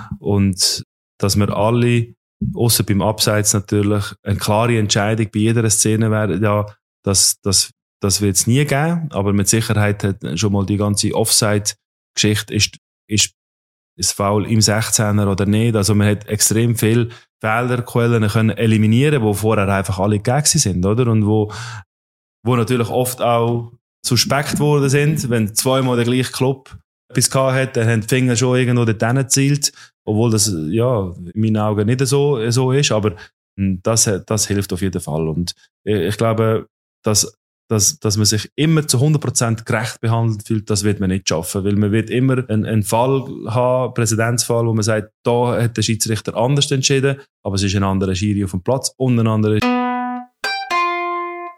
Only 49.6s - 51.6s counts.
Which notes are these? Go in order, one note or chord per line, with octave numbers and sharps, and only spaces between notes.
B3
G5
F4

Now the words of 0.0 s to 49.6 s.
Und dass wir alle, außer beim Abseits natürlich, eine klare Entscheidung bei jeder Szene wäre, ja, das, das, das wird es nie geben, aber mit Sicherheit hat schon mal die ganze Offside-Geschichte ist, ist ist Foul im 16er oder nicht. Also man hat extrem viel Fehlerquellen können eliminieren, wo vorher einfach alle gegeben sind, oder? Und wo, wo natürlich oft auch suspekt worden sind, wenn zweimal der gleiche Club etwas gehabt hat, dann haben die Finger schon irgendwo dort gezielt, obwohl das, ja, in meinen Augen nicht so, so ist, aber hm, das, das hilft auf jeden Fall. Und ich glaube, dass dass, dass man sich immer zu 100% gerecht behandelt fühlt, das wird man nicht schaffen. Weil man wird immer einen, einen Fall haben, Präzedenzfall, wo man sagt, da hat der Schiedsrichter anders entschieden, aber es ist ein anderer Schiri auf dem Platz und ein anderer